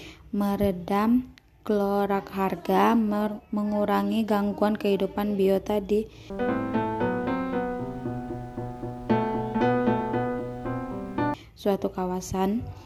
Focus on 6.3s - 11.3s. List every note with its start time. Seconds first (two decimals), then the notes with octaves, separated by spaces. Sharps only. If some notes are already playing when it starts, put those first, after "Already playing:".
Already playing: G3
6.39 B3
6.48 A2 C4
6.74 A2 A3
7.00 F#3 B3
7.27 F#3 C4
7.52 F#3 B3
7.79 C3
8.05 B2
8.30 B2
8.57 B2
8.83 B2
9.10 B2 A3
9.35 B2
9.55 A3
9.60 B2 B3
9.87 B2 A3
10.13 B2 B3
10.39 B2
10.65 B2 C4
10.91 G3
11.18 B2 D4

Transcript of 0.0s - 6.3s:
meredam gelorak harga mengurangi gangguan kehidupan biota di